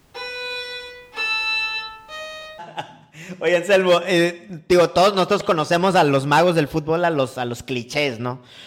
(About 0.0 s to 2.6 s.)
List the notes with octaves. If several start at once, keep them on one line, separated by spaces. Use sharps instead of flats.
B4
A4 E6
D#5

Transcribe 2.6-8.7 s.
Oye, Anselmo, eh, digo, todos nosotros conocemos a los magos del fútbol, a los, a los clichés, ¿no?